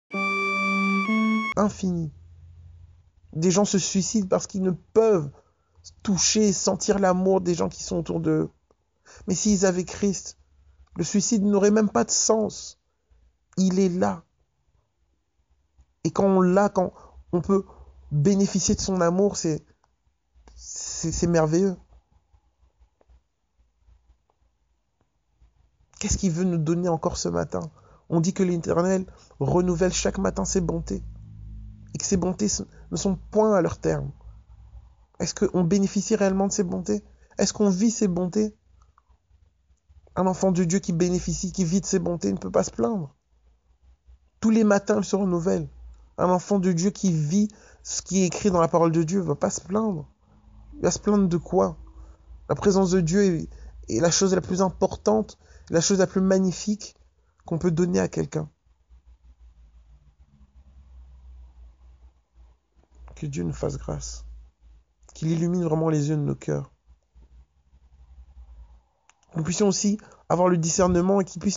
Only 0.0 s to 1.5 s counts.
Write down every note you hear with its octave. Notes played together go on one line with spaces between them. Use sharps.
G3 D6
A3 C#6